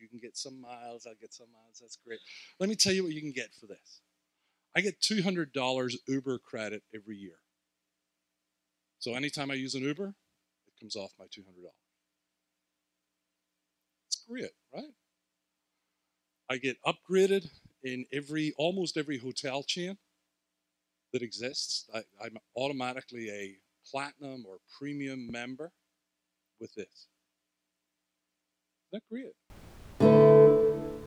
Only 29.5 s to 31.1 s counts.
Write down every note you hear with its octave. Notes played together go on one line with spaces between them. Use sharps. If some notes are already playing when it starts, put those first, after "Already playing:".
D3 A3 E4 B4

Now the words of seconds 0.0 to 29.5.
You can get some miles. I'll get some miles. That's great. Let me tell you what you can get for this. I get $200 Uber credit every year. So anytime I use an Uber, it comes off my $200. It's great, right? I get upgraded in every almost every hotel chain that exists. I, I'm automatically a platinum or premium member with this that great.